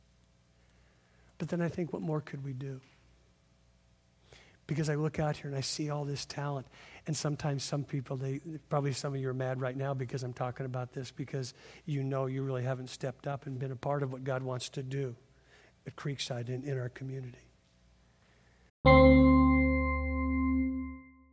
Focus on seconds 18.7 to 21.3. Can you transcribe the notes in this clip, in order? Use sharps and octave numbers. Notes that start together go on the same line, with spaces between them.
D2 C4 C6 C7